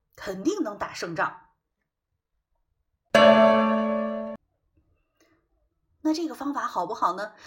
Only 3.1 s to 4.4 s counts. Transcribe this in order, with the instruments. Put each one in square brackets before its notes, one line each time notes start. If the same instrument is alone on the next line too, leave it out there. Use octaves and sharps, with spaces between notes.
[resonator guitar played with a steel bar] A3 C#5 D5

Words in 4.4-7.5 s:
那这个方法好不好呢？